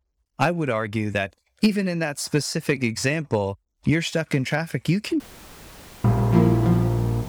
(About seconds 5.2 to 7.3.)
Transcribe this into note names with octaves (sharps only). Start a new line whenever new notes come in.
A#1 A#2 G3
F3 A#3 E4
F3 B3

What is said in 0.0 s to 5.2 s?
I would argue that even in that specific example, you're stuck in traffic, you can